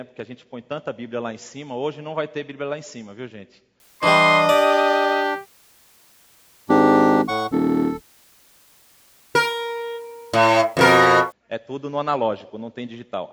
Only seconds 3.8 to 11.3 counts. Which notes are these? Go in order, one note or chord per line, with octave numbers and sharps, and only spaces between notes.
E3 G3 D4 D#5 C6
G4 D5
G#1 G#2 D4 G4
A2 F#5 C#6
D#1 A4
A#4
A2
F2 B2 A#4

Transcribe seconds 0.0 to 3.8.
Porque a gente põe tanta Bíblia lá em cima, hoje não vai ter Bíblia lá em cima, viu gente?